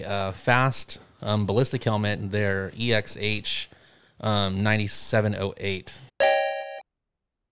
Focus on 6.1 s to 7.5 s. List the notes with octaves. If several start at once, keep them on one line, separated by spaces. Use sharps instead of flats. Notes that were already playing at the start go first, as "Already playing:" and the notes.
C#5 D#5 G5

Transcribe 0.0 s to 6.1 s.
uh, fast um, ballistic helmet, their EXH um, 9708.